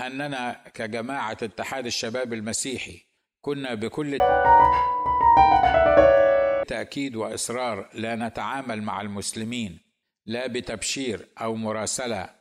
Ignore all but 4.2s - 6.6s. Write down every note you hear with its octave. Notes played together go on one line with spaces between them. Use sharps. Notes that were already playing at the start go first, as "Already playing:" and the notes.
Already playing: B4 C#5 D5 F#5
G5
A#5
B5
B5
A#5
G5
F#5
F#5
E5
D5
C#5